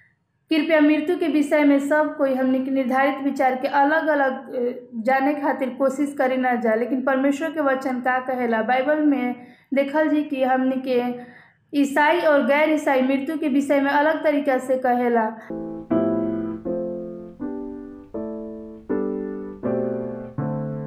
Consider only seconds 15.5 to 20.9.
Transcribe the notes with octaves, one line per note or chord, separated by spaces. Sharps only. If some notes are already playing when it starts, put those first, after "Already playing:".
Already playing: E3 A3 C4 G4
A2 F3 B3 E4 G4
F3 A3 C4
B3 D4 G4
A3 E4 A4 D5
G3 B3 D4 A4
B2 A3 C4 G4 D5
D3 A3 C4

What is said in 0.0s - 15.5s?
कृपया मृत्यु के विषय में सब कोई हमने के निर्धारित विचार के अलग अलग जाने खातिर कोशिश करे ना जा लेकिन परमेश्वर के वचन का कहेला। बाइबल में देखल जी कि हमने के ईसाई और गैर ईसाई मृत्यु के विषय में अलग तरीका से कहेला।